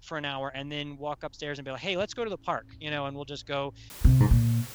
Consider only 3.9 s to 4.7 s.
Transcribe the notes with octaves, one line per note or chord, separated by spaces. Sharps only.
C3
G#2
A#2